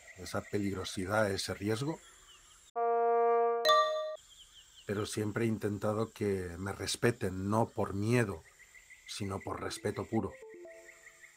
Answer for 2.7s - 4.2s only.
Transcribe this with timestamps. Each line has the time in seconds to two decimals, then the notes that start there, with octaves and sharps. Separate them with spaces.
2.76 A#3
3.65 D#5 D6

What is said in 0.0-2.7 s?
esa peligrosidad, ese riesgo,